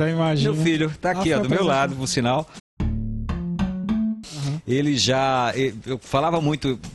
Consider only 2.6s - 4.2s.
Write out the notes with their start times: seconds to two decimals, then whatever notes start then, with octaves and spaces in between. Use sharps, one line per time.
2.80 D1
3.29 F3
3.59 F#3
3.89 A3